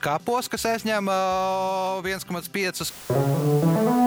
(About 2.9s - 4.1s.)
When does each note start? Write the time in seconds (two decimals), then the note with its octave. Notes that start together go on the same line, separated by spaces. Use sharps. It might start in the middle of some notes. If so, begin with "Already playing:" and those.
3.10 B2
3.15 C#3
3.34 E3
3.39 D3
3.62 E3
3.76 A3
3.87 B3